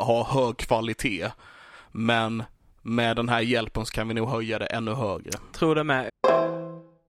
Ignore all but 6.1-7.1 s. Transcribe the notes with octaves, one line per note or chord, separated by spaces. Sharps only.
E3 C5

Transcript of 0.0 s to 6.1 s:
har hög kvalitet. Men med den här hjälpen så kan vi nog höja det ännu högre. Tror det med.